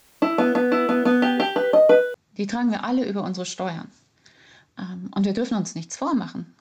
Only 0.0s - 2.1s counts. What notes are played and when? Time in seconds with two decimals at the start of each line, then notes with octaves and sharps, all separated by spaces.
0.22 E4
0.38 B3
0.55 B3
0.72 E4
0.89 B3
1.05 B3
1.22 G4
1.40 G4
1.56 B4
1.73 D#5
1.89 B4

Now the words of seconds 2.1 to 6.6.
Die tragen wir alle über unsere Steuern. Ähm, und wir dürfen uns nichts vormachen.